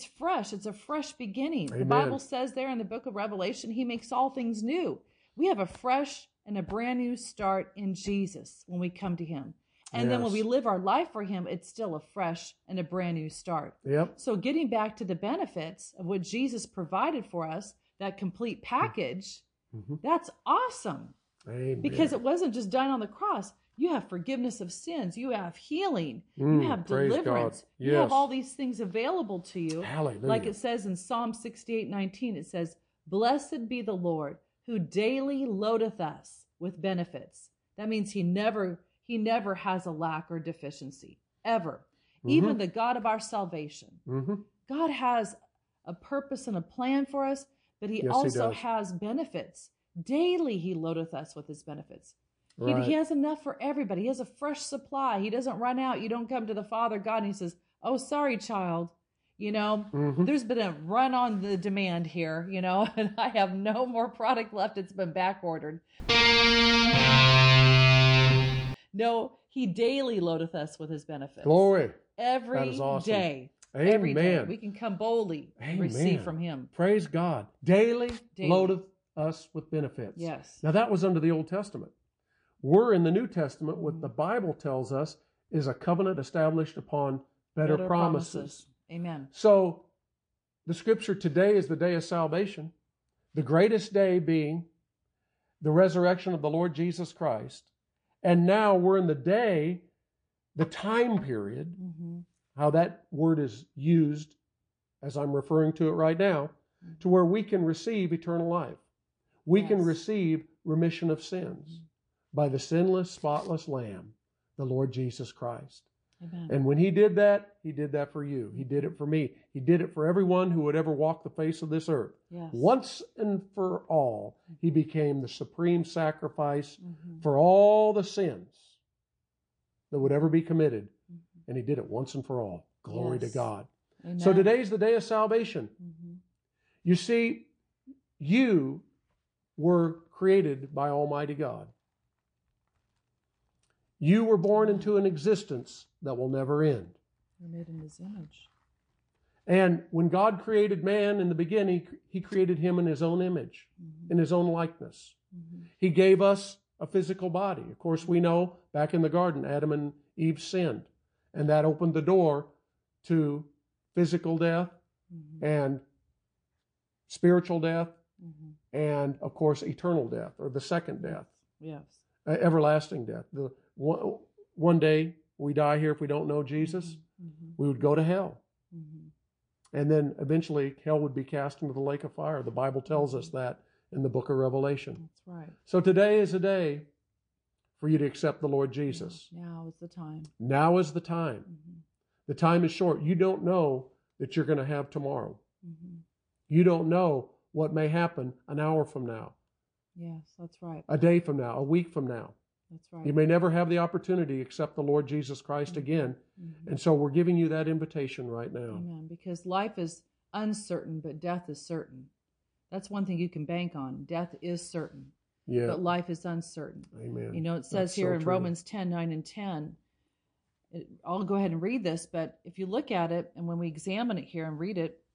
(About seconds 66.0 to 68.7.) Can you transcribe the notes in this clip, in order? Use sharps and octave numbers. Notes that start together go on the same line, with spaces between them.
A#3
C3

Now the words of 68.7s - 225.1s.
No, he daily loadeth us with his benefits. Glory. Every awesome. day. Every day. Amen. We can come boldly and receive from him. Praise God. Daily, Daily. loadeth us with benefits. Yes. Now that was under the Old Testament. We're in the New Testament. What the Bible tells us is a covenant established upon better, Better promises. Amen. So the scripture today is the day of salvation, the greatest day being the resurrection of the Lord Jesus Christ. And now we're in the day, the time period, hmm how that word is used as I'm referring to it right now, to where we can receive eternal life. We can receive remission of sins by the sinless, spotless Lamb, the Lord Jesus Christ. Amen. And when he did that, he did that for you. He did it for me. He did it for everyone who would ever walk the face of this earth. yes. Once and for all, he became the supreme sacrifice Mhm. for all the sins that would ever be committed. Mhm. And he did it once and for all. Glory Yes. to God. Amen. So today's the day of salvation. Mhm. You see, you were created by Almighty God. You were born into an existence that will never end. We're made in his image. And when God created man in the beginning, he created him in his own image, in his own likeness. Mhm. He gave us a physical body. Of course, we know back in the garden, Adam and Eve sinned, and that opened the door to physical death Mhm. and spiritual death, and of course, eternal death or the second death, Yes. uh, everlasting death. The one, one day we die here if we don't know Jesus, Mhm. we would go to hell. Mhm. And then eventually hell would be cast into the lake of fire. The Bible tells us that in the book of Revelation. That's right. So today is a day for you to accept the Lord Jesus. Now is the time. Now is the time. Mhm. The time is short. You don't know that you're going to have tomorrow. Mhm. You don't know what may happen an hour from now, Yes, that's right. a day from now, a week from now. That's right. You may never have the opportunity to accept the Lord Jesus Christ again. Mhm. And so we're giving you that invitation right now. Amen. Because life is uncertain, but death is certain. That's one thing you can bank on. Death is certain, Yeah. but life is uncertain. Amen. You know, it says That's so here in true. Romans 10 9 and 10. It, I'll go ahead and read this, but if you look at it and when we examine it here and read it